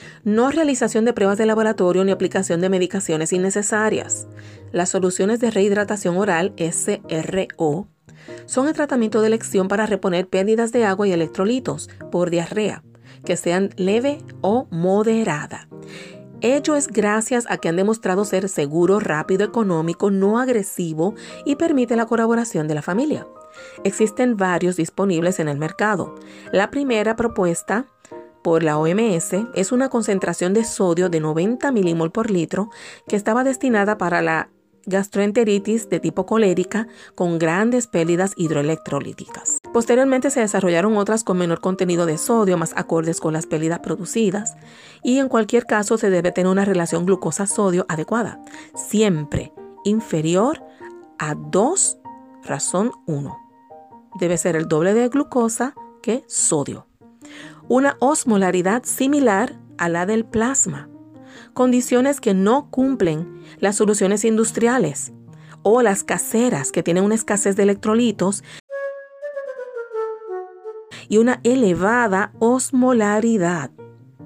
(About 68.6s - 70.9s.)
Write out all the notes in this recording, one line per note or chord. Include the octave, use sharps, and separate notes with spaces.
C#5
D5
C#5
C5
B4
A#4
A4
F#4
A4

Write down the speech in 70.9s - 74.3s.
y una elevada osmolaridad.